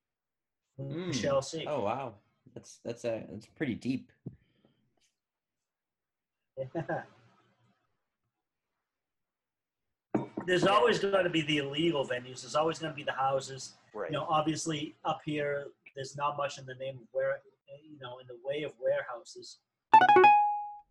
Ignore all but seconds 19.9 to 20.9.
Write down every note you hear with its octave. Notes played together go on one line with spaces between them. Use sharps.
A5
F#5
G#5
F#4
G#5